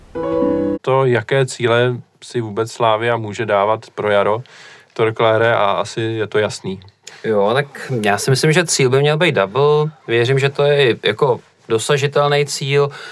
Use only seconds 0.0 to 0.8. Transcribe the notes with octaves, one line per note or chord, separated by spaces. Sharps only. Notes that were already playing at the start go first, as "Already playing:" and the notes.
E3 B4
C#5
B4
G2